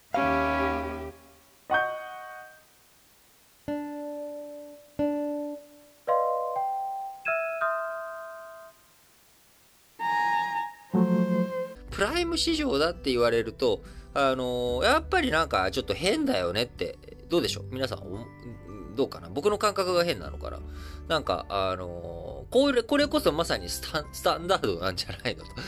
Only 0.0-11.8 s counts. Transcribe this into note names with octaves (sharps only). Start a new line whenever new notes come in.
D#2 C#4 G4 E5 F5 B5
D#5 F#5 C#6 G6
D4
D4
B4 D5 D#5 F5 C6
G5
E5 E6 F6 G#6 D#7 E7
E5 C6 D#6 F6 G6
G#5 A#5
F3 F#3 A3 C5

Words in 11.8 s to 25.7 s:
プライム市場だって言われると、あのー、やっぱりなんかちょっと変だよねって、どうでしょう？皆さん、どうかな？僕の感覚が変なのかな？なんか、あのー、これ、これこそまさにスタン、スタンダードなんじゃないのと。